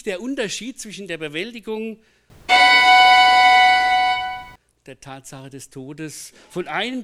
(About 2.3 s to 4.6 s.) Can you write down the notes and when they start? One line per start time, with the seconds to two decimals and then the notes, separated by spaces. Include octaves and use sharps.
2.49 F#5 B5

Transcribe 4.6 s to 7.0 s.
der Tatsache des Todes von einem,